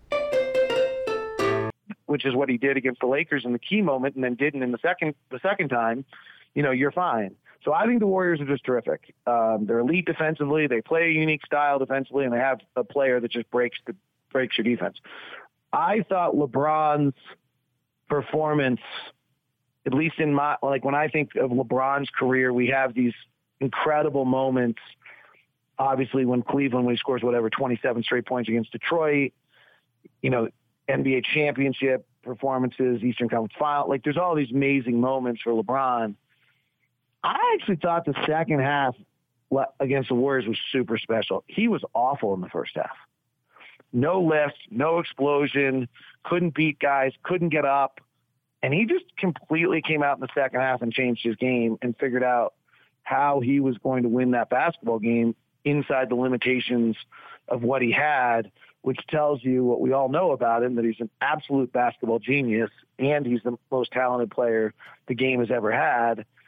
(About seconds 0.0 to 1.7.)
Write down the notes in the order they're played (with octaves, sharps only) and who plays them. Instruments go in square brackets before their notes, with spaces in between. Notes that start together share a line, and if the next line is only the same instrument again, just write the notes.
[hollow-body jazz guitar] D5
C5
C5
A#4
C5
A4
A2 A3 G4